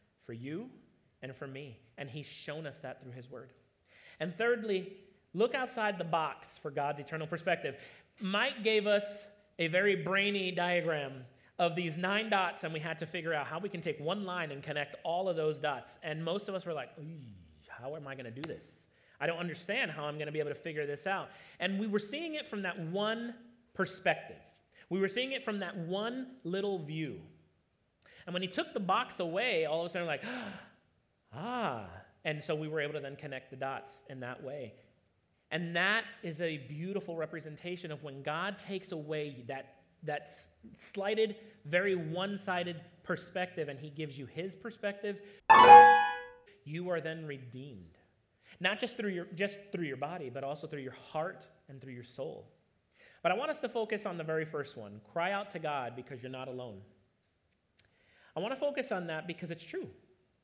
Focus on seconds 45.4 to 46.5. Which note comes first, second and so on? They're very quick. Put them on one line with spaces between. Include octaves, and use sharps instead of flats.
A5 C#6 B5 B4 G#5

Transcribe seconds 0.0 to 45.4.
for you and for me. And he's shown us that through his word. And thirdly, look outside the box for God's eternal perspective. Mike gave us a very brainy diagram of these nine dots, and we had to figure out how we can take one line and connect all of those dots. And most of us were like, how am I going to do this? I don't understand how I'm going to be able to figure this out. And we were seeing it from that one perspective. We were seeing it from that one little view. And when he took the box away, all of a sudden, like, ah. And so we were able to then connect the dots in that way. And that is a beautiful representation of when God takes away that, that slighted, very one sided perspective and he gives you his perspective,